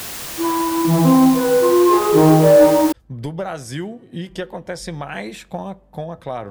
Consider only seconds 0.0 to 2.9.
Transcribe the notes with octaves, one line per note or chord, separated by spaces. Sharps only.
E4
E3
C4
B4
F4
G#4
D#3
D5
D#4
D#4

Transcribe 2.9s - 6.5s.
do Brasil e que acontece mais com a, com Claro.